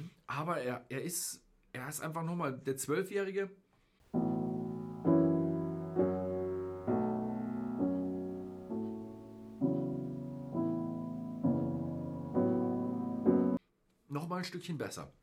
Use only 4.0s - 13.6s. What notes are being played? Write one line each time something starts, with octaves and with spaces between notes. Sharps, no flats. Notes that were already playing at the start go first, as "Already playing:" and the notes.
B1 A2 E3
F#2 E3 C#4 E4
F#2 F#3 C#4 F#4
B1 B2 A3
F#2 F#3 C#4
A2 A3 F#4
E2 C#3 F#3 C#4 E4
A1 A2 E3 B3 E4
F#1 E2 C#3 E3
A1 A2 F#3 B3
F#1 F#2 F#3 B3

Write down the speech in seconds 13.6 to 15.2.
nochmal ein Stückchen besser.